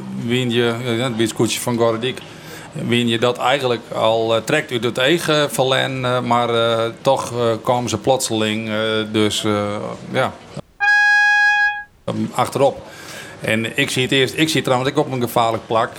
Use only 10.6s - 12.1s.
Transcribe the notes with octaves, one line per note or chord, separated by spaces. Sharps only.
G#5